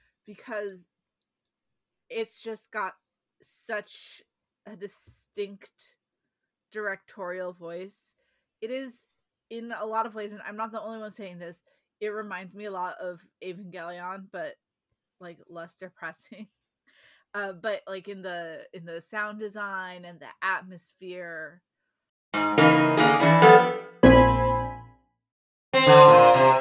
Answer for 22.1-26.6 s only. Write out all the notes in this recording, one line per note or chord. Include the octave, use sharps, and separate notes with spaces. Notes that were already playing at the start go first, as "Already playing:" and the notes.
G#2
C#3 E3 A#3 D#4 A#4
D3 A#3 E4 G#4
E3 D4 E4
F3 G3 B3 A4
A#1 C4 G#5 B5
C4
D3
A#2
C3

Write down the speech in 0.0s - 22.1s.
because it's just got such a distinct directorial voice. It is in a lot of ways, and I'm not the only one saying this. It reminds me a lot of Evangelion, but like less depressing. Uh, but like in the in the sound design and the atmosphere,